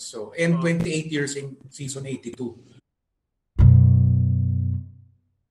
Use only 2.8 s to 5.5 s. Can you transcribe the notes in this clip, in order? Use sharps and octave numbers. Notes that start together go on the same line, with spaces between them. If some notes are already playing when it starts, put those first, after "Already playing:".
F#2 B2